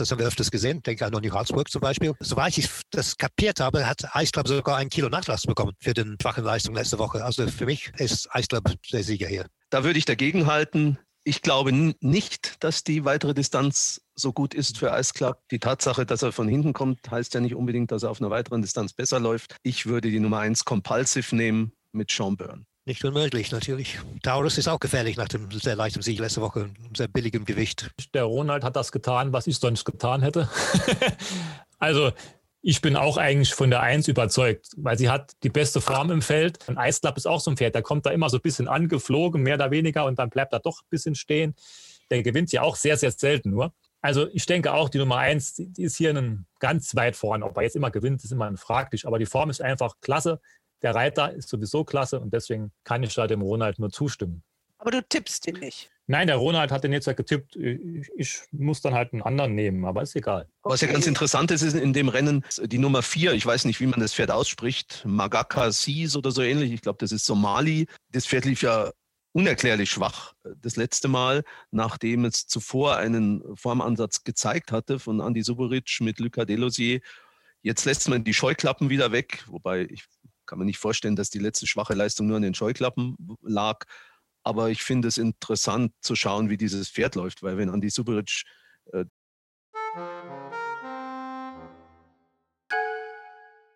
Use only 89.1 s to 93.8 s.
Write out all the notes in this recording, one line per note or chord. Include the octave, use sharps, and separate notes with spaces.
A4
F3
C#3
A#4
C4
E2
A4 F#5 G#5 F#6 G#6